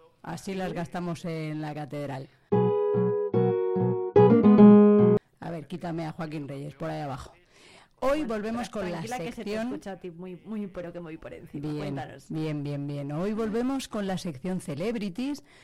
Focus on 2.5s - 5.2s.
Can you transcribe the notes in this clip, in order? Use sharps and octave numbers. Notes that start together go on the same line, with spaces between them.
B2 F#3 G#4 B4
B2 F#3
B2 F#3 F#4 A#4
B2 F#3
B2 F#3 G#4 B4
A#3 D4
G#3 B3
B2 F#3 G#3
B2 F#3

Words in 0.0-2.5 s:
Así las gastamos en la catedral.